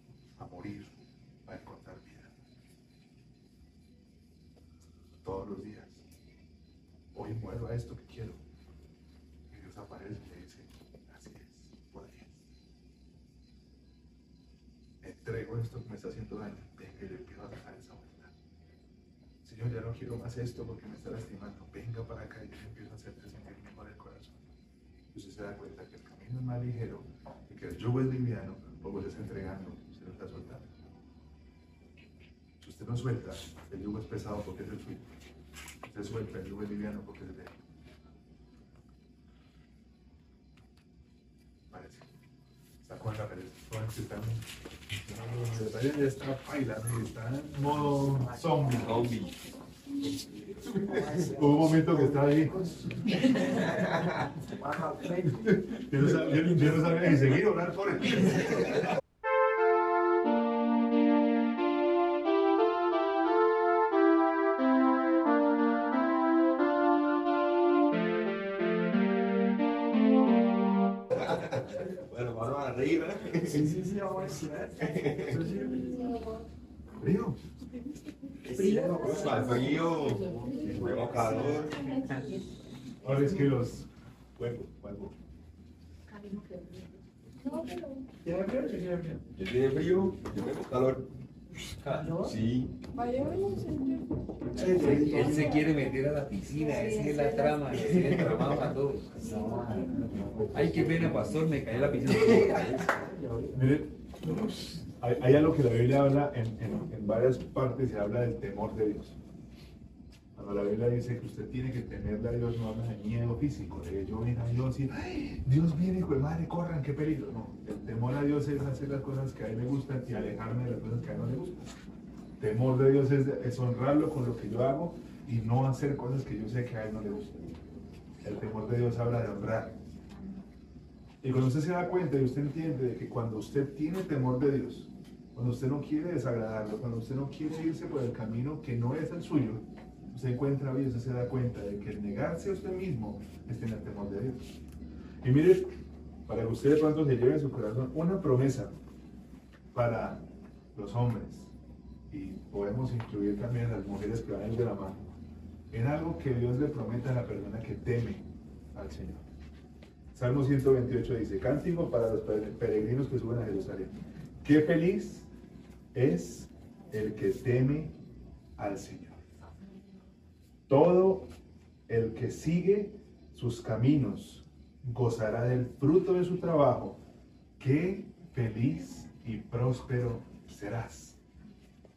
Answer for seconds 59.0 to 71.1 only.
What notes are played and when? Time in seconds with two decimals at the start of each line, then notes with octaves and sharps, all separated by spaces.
59.23 A4 C5
59.57 F4 A4
60.24 A#3 D4
60.91 A#3 D4
61.57 D4 F4
62.24 E4 G4
62.58 F4 A4
62.91 E4 G4
63.24 F4 A4
63.91 E4 G4
64.58 C4 E4
65.24 A#3 D4
65.57 A#3 D4
65.91 C4 E4
66.58 D4 F4
67.25 D4 F4
67.92 F3 A3
68.25 G3
68.58 F3 A3
68.91 G3 A#3
69.58 A#3 D4
69.92 A3 C4
70.25 G3 A#3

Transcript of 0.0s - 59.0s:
a morir a encontrar vida. Todos los días. Hoy muero a esto que quiero. Y Dios aparece y le dice, así es, por ahí. Entrego esto que me está haciendo daño. Venga y le empiezo a dejar esa vuelta. Señor, ya no quiero más esto porque me está lastimando. Venga para acá y yo empiezo a hacerte sentir mejor el corazón. Y usted se da cuenta que el camino es más ligero y que el yugo es liviano porque usted está entregando, usted lo está soltando. Usted no suelta, el yugo es pesado porque es el suyo. Usted suelta, el yugo es liviano porque es el de él. Parece. Con la están- está en modo zombie. Hubo un momento que estaba ahí. Yo no sabía, yo- yo no sabía ni seguir o hablar por él.